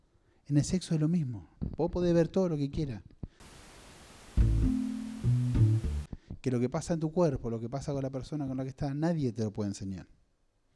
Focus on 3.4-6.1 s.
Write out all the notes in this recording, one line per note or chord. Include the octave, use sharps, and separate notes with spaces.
A1 D3
A3 C4
B2 B3
A2 D4
D2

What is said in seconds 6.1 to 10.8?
Que lo que pasa en tu cuerpo, lo que pasa con la persona con la que estás, nadie te lo puede enseñar.